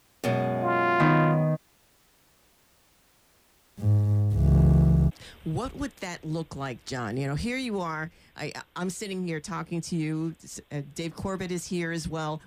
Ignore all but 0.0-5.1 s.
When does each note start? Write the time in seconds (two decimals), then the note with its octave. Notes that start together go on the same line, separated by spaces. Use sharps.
0.24 F#2 B2 G#3
0.63 F4
1.00 D#3 B3
3.79 G#2
4.34 C#2 E3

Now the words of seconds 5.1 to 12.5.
What would that look like, John? You know, here you are. I, am sitting here talking to you. Uh, Dave Corbett is here as well.